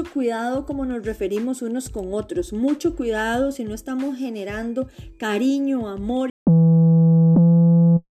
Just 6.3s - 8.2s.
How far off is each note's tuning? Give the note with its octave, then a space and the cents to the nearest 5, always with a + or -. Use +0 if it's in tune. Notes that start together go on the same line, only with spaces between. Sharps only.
E3 -5
E3 +40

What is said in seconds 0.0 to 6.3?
cuidado como nos referimos unos con otros, mucho cuidado si no estamos generando cariño, amor